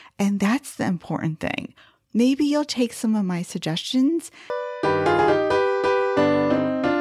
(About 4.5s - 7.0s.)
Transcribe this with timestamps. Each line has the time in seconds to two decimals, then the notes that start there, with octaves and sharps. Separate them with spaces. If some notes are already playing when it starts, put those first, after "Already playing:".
Already playing: B4 D5
4.83 G2 D#3 G4 B4
5.06 F4 G#4
5.19 G#4
5.28 D#4 G4
5.50 G4 B4
5.84 G4 B4
6.16 G2 D3 B3 D4
6.50 C4 D#4
6.84 D4 F4